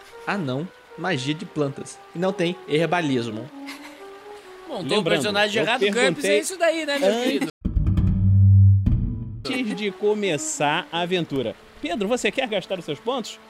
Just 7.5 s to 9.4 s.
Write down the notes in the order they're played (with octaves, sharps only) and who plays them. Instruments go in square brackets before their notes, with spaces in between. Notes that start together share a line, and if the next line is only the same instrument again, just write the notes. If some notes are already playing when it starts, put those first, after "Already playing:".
[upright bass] E3
D3
F#2
F#2
G2
B2
A2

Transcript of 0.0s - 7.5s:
Anão, magia de plantas. E não tem herbalismo. Montou o Lembrando, personagem errado, GURPS é perguntei isso daí, né, meu querido?